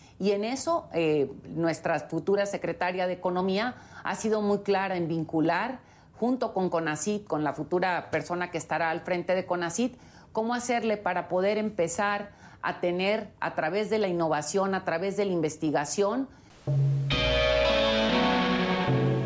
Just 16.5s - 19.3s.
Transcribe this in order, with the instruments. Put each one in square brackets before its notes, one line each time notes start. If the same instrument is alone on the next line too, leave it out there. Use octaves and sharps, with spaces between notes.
[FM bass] C#3
[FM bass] A#1 [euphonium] C#4 [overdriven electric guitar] B4 D#5
[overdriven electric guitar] A3 E4
[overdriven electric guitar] F3 F#3 [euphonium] B3
[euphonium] F#2
[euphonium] A2 [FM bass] C3